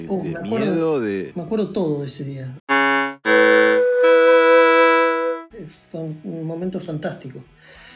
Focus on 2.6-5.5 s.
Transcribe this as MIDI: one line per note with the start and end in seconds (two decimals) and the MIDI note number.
2.69 3.09 49
3.25 3.74 45
3.25 5.31 71
4.04 5.42 64